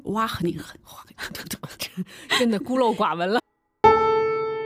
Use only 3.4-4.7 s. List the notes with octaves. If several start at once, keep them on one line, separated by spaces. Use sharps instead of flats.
A4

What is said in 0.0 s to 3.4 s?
哇，很 很真的孤陋寡闻了。